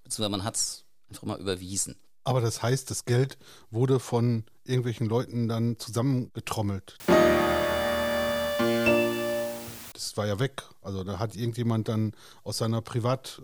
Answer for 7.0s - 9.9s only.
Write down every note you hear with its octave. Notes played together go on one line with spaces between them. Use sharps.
E1 D#2 F3 G3 D#4 D5 D#5
A#2
A#2 D4 E7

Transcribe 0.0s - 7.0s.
Beziehungsweise man hat es einfach mal überwiesen. Aber das heißt, das Geld wurde von irgendwelchen Leuten dann zusammengetrommelt.